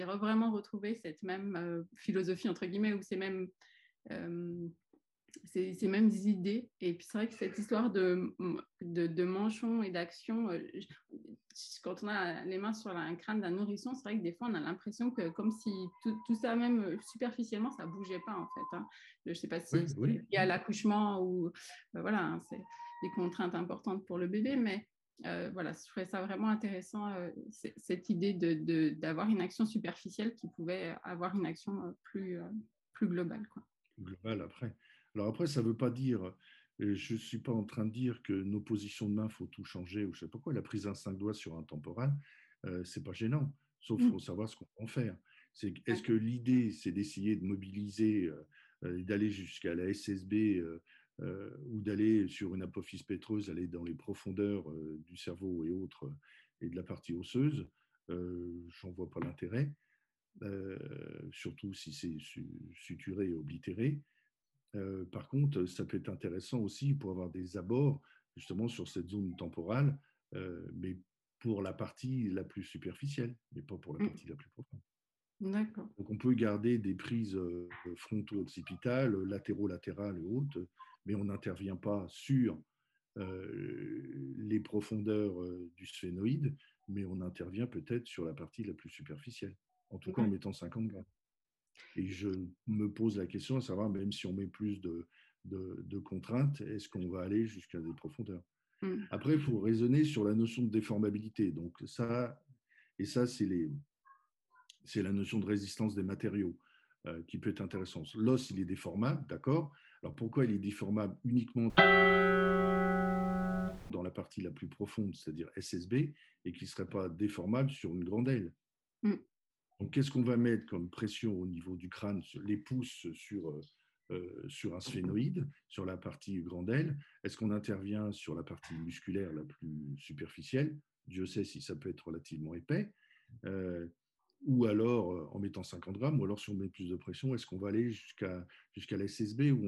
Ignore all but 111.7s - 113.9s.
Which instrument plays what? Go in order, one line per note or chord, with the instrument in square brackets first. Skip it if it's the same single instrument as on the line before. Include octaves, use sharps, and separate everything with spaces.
[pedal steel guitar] F#3 G4 E5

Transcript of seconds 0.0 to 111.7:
vraiment retrouvé cette même euh, philosophie, entre guillemets, ou ces mêmes, euh, ces, mêmes idées. Et puis c'est vrai que cette histoire de, de, et d'action, quand on a les mains sur un crâne d'un nourrisson, c'est vrai que des fois, on a l'impression que comme si tout, ça, même superficiellement, ça bougeait pas, en fait. Hein. Je ne sais pas si il y a l'accouchement ou... voilà, hein, c'est des contraintes importantes pour le bébé, mais euh, voilà, je trouvais ça vraiment intéressant, euh, cette idée d'avoir de, une action superficielle qui pouvait avoir une action euh, plus, plus globale. Quoi. Globale après. Alors après, ça ne veut pas dire, je ne suis pas en train de dire que nos positions de main, il faut tout changer, ou je ne sais pas quoi, la prise d'un cinq doigts sur un temporal, euh, ce n'est pas gênant, sauf qu'il mm. faut savoir ce qu'on peut en faire. Est-ce que l'idée, c'est d'essayer de mobiliser, d'aller jusqu'à la SSB euh, ou d'aller sur une apophyse pétreuse, aller dans les profondeurs euh, du cerveau et autres, euh, et de la partie osseuse, j'en vois pas l'intérêt, surtout si c'est suturé et oblitéré. Par contre, ça peut être intéressant aussi pour avoir des abords justement sur cette zone temporale, mais pour la partie la plus superficielle, mais pas pour la mm. partie la plus profonde. D'accord. Donc on peut garder des prises fronto-occipitales, latéraux-latérales et autres, mais on n'intervient pas sur euh, les profondeurs euh, du sphénoïde, mais on intervient peut-être sur la partie la plus superficielle, en tout cas en mettant 50 grammes. Et je me pose la question à savoir, même si on met plus de, de, contraintes, est-ce qu'on va aller jusqu'à des profondeurs? Mm. Après, il faut raisonner sur la notion de déformabilité. Donc ça, et ça, c'est la notion de résistance des matériaux. Euh, qui peut être intéressant. L'os, il est déformable, d'accord? Alors pourquoi il est déformable uniquement